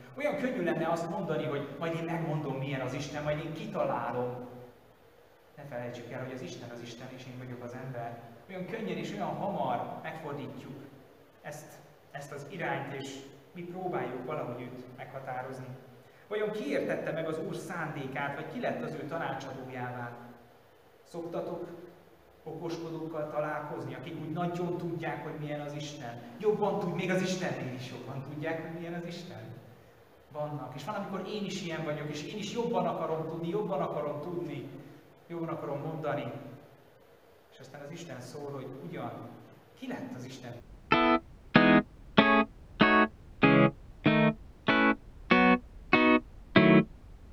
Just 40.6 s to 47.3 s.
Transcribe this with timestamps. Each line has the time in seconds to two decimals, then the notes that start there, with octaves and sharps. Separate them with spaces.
40.92 B3 E4 A4
41.56 E3 G#3 B3 D#4 G#4
42.18 A3 C#4 G#4 C#5
42.81 A3 D#4 F#4 C#5
43.43 C#3 E3 G#3 C#4 G#4
44.06 D#3 A3 D#4
44.68 A3 C#4 E4 B4
45.31 F#3 B3 F#4
45.93 B3 D#4 F#4
46.56 D#3 F#3 A3 E4